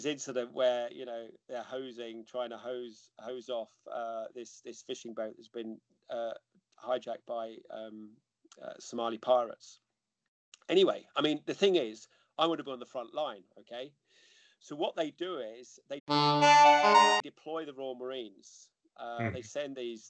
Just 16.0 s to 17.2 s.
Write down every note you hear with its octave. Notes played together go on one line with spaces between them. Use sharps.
D3
D4
F#5
G#3
A#5